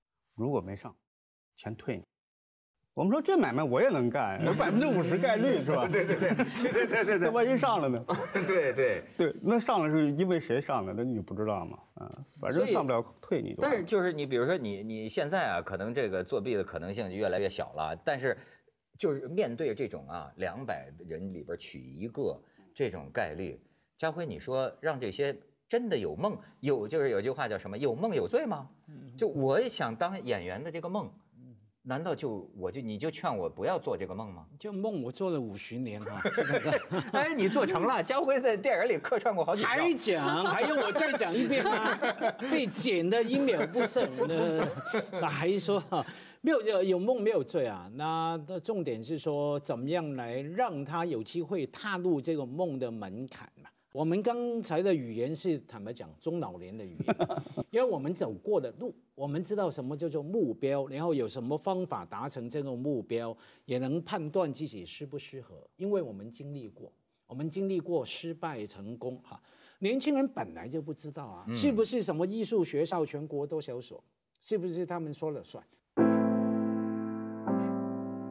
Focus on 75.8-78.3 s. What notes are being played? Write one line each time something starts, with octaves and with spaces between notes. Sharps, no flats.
A2 E3 A3 C4 E4
A2 G3 C4 E4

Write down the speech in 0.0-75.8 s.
如果没上，钱退你。我们说这买卖我也能干， 有百分之五十概率是吧？对对对对对对对，那 万一上了呢？对对对，那上了是因为谁上的？那你不知道吗？啊，反正上不了退你。但是就是你比如说你你现在啊，可能这个作弊的可能性就越来越小了。但是就是面对这种啊，两百人里边取一个这种概率，家辉，你说让这些真的有梦有就是有句话叫什么？有梦有罪吗？就我也想当演员的这个梦。难道就我就你就劝我不要做这个梦吗？就梦我做了五十年哈， 基本上。哎，你做成了。家辉在电影里客串过好几。还讲？还要我再讲一遍吗？被剪的一秒不剩。那还说没有有有梦没有罪啊？那的重点是说怎么样来让他有机会踏入这个梦的门槛嘛？我们刚才的语言是坦白讲中老年的语言，因为我们走过的路，我们知道什么叫做目标，然后有什么方法达成这个目标，也能判断自己适不适合，因为我们经历过，我们经历过失败成功哈。年轻人本来就不知道啊，是不是什么艺术学校全国都销所，是不是他们说了算？